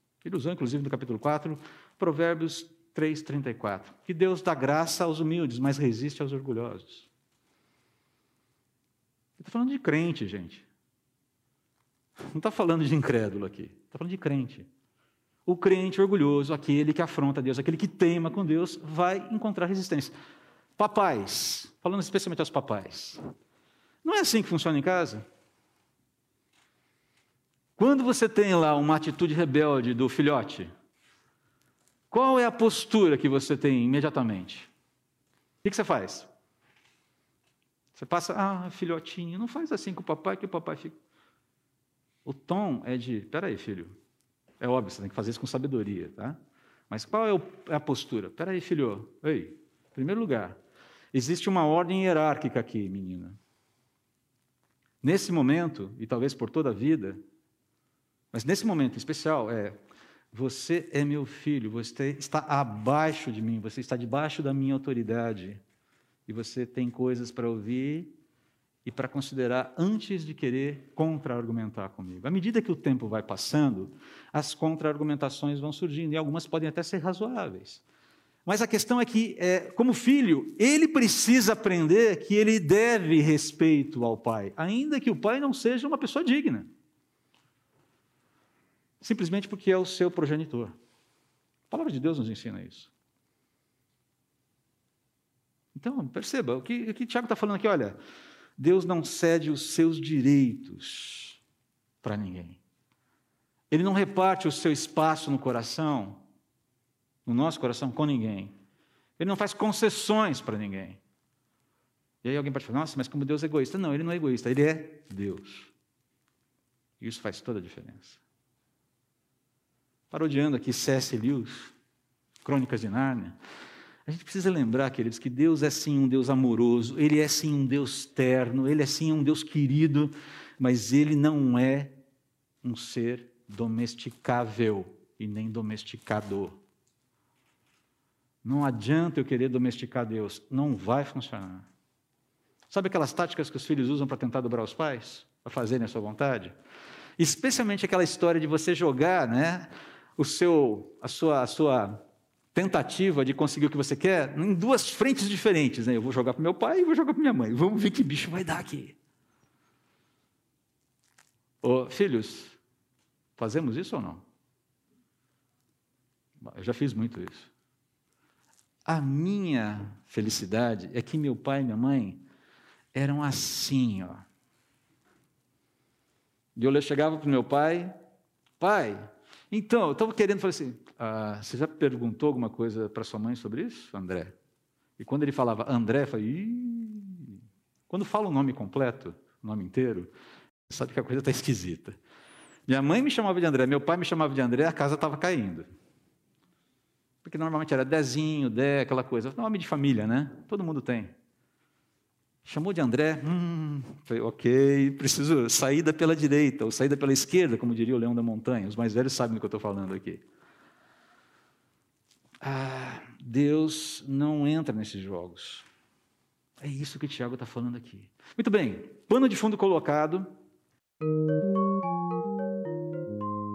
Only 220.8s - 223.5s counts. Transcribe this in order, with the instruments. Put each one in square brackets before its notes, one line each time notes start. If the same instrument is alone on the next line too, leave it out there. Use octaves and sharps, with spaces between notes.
[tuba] D#3 [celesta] A#4
[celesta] C#5
[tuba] G3
[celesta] C#6
[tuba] F3 [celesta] G#5
[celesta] A#4
[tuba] G3
[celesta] C#5
[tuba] D#3 [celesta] F4
[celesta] C5
[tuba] G#2
[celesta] C6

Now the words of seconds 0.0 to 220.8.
Ele usou, inclusive, no capítulo 4, Provérbios 3, 34. Que Deus dá graça aos humildes, mas resiste aos orgulhosos. Ele está falando de crente, gente. Não está falando de incrédulo aqui. Está falando de crente. O crente orgulhoso, aquele que afronta Deus, aquele que teima com Deus, vai encontrar resistência. Papais, falando especialmente aos papais. Não é assim que funciona em casa? Quando você tem lá uma atitude rebelde do filhote, qual é a postura que você tem imediatamente? O que você faz? Você passa, ah, filhotinho, não faz assim com o papai que o papai fica. O tom é de, peraí, filho, é óbvio, você tem que fazer isso com sabedoria, tá? Mas qual é, é a postura? Espera aí, filho. Ei, em primeiro lugar, existe uma ordem hierárquica aqui, menina. Nesse momento, e talvez por toda a vida, mas nesse momento especial, é você é meu filho, você está abaixo de mim, você está debaixo da minha autoridade. E você tem coisas para ouvir e para considerar antes de querer contra-argumentar comigo. À medida que o tempo vai passando, as contra-argumentações vão surgindo, e algumas podem até ser razoáveis. Mas a questão é que, é, como filho, ele precisa aprender que ele deve respeito ao pai, ainda que o pai não seja uma pessoa digna. Simplesmente porque é o seu progenitor. A palavra de Deus nos ensina isso. Então, perceba, o que, o que Tiago está falando aqui, olha, Deus não cede os seus direitos para ninguém. Ele não reparte o seu espaço no coração, no nosso coração, com ninguém. Ele não faz concessões para ninguém. E aí alguém pode falar, nossa, mas como Deus é egoísta. Não, ele não é egoísta, ele é Deus. E isso faz toda a diferença. Parodiando aqui C.S. Lewis, Crônicas de Nárnia, a gente precisa lembrar, queridos, que Deus é sim um Deus amoroso, Ele é sim um Deus terno, Ele é sim um Deus querido, mas Ele não é um ser domesticável e nem domesticador. Não adianta eu querer domesticar Deus, não vai funcionar. Sabe aquelas táticas que os filhos usam para tentar dobrar os pais? Para fazerem a sua vontade? Especialmente aquela história de você jogar né, o seu, a, sua, a sua tentativa de conseguir o que você quer em duas frentes diferentes. Né? Eu vou jogar para meu pai e vou jogar para minha mãe. Vamos ver que bicho vai dar aqui. Ô, filhos, fazemos isso ou não? Eu já fiz muito isso. A minha felicidade é que meu pai e minha mãe eram assim, ó. E eu chegava para meu pai, pai, então, eu estava querendo, falei assim, ah, você já perguntou alguma coisa para sua mãe sobre isso, André? E quando ele falava André, eu falei, Ih! quando fala o nome completo, o nome inteiro, sabe que a coisa está esquisita. Minha mãe me chamava de André, meu pai me chamava de André, a casa estava caindo. Porque normalmente era Dezinho, Dé, aquela coisa. Nome de família, né? Todo mundo tem. Chamou de André, hum, falei, ok, preciso saída pela direita, ou saída pela esquerda, como diria o leão da montanha. Os mais velhos sabem do que eu estou falando aqui. Ah, Deus não entra nesses jogos. É isso que Tiago está falando aqui. Muito bem, pano de fundo colocado.